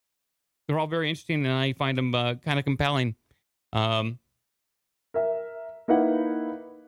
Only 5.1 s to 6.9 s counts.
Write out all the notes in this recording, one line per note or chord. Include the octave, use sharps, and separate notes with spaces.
A#4 E5
A#3 D#4 E4 B4 F5 F#5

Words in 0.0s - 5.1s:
They're all very interesting, and I find them uh, kind of compelling. Um,